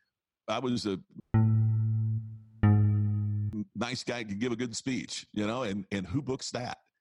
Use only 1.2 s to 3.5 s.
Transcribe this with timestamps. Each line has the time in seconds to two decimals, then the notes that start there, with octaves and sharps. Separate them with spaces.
1.34 A2
2.63 G#2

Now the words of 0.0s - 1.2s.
i was a